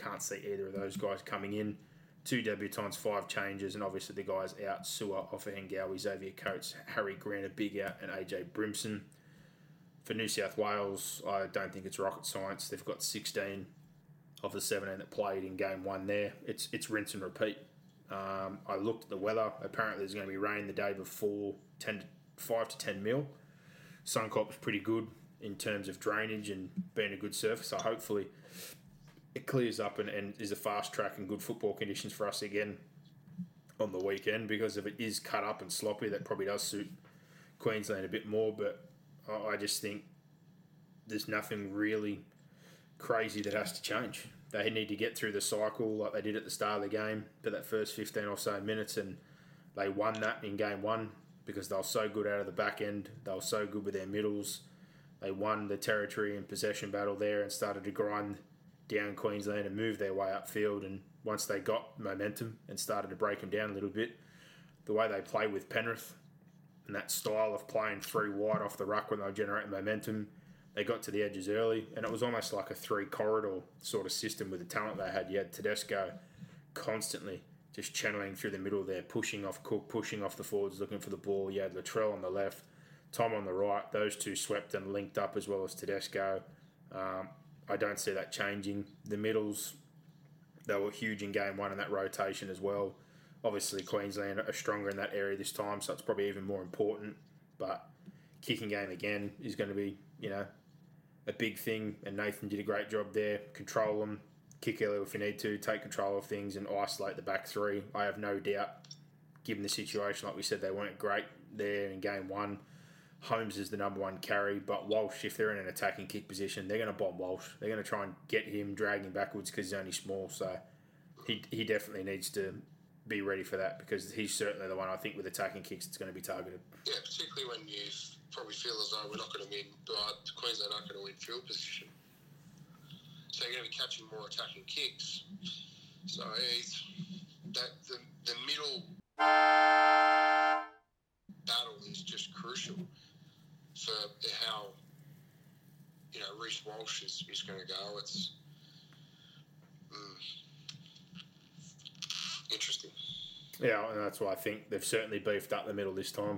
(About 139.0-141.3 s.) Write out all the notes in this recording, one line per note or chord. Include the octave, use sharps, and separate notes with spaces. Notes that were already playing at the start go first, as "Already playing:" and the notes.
D#4 A4 F5 G5 C6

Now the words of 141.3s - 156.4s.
battle is just crucial for how you know Reece Walsh is, is going to go. It's mm, interesting. Yeah, and that's why I think they've certainly beefed up the middle this time.